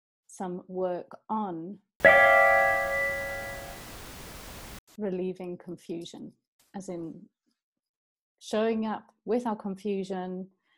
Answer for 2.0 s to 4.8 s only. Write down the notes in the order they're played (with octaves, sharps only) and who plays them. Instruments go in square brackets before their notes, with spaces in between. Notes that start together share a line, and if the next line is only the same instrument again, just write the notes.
[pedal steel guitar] C#5 E5 F5 G5 D6